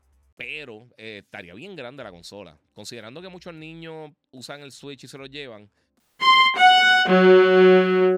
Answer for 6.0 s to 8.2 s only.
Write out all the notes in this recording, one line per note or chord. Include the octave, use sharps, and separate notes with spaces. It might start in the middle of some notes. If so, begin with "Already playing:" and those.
C6
F#5
F#3